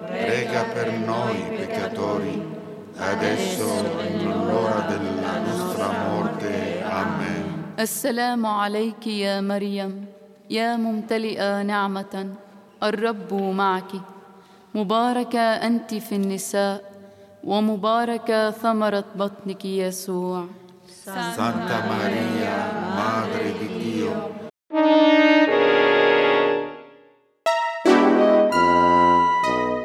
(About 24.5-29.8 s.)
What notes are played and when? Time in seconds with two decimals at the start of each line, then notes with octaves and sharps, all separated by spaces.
24.73 D4 D#4
25.48 D#2 B2 C#4 D4 G#4 A#4
27.46 E5 A#5
27.86 G#3 B3 D4 E4 F#4 G4
28.18 D#5
28.52 F2 B5 F6
29.44 B1 D#5